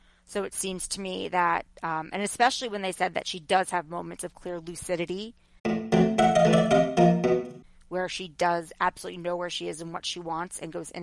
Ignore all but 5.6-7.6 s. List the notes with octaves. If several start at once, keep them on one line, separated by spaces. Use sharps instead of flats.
A2
F#3 A3 C4
A2 E5 F#5
D#5 F5
E3 A3
D5 E5
C3 D#5 F5
F3 A#3 D#4
B2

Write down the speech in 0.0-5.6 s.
So it seems to me that, um, and especially when they said that she does have moments of clear lucidity